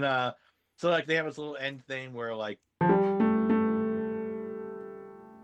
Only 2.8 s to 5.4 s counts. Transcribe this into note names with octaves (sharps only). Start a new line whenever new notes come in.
F3
G3
A3
A3